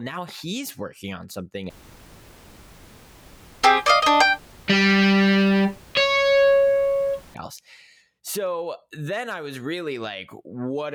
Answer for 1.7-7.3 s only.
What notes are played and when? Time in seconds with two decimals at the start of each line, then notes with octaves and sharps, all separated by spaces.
3.63 C4 G4 G#4
3.86 D5 D#5 F5
4.02 D4 D#5
4.20 G5
4.70 G3
5.97 C#5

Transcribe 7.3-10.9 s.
else. So then I was really like, what